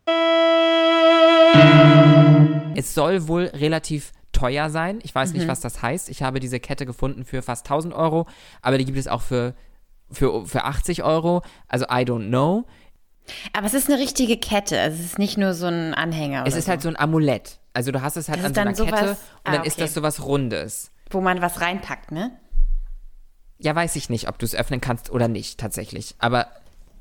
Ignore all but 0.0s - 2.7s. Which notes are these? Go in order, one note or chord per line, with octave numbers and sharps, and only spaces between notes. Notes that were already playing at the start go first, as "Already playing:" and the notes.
E4
D3 D#3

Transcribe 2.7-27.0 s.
Es soll wohl relativ teuer sein. Ich weiß mhm. nicht, was das heißt. Ich habe diese Kette gefunden für fast 1000 Euro, aber die gibt es auch für, für, für 80 Euro. Also I don't know. Aber es ist eine richtige Kette. Also es ist nicht nur so ein Anhänger. Es ist so. halt so ein Amulett. Also du hast es halt das an so einer sowas, Kette und ah, dann okay. ist das sowas Rundes. Wo man was reinpackt, ne? Ja, weiß ich nicht, ob du es öffnen kannst oder nicht, tatsächlich. Aber